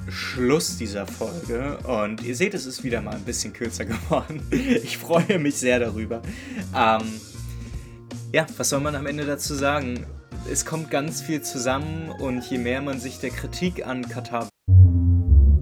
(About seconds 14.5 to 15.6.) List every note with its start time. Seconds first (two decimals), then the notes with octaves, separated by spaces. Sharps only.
14.68 F#2
14.84 F2
15.28 C#2
15.44 D2